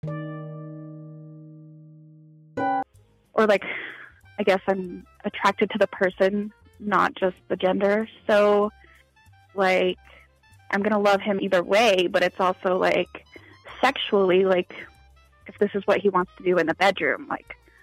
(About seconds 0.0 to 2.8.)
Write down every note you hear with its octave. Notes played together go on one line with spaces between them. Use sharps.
D#3 D5
C#4 B4 G5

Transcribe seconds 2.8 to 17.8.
or like I guess I'm attracted to the person, not just the gender. So like I'm gonna love him either way, but it's also like sexually, like if this is what he wants to do in the bedroom, like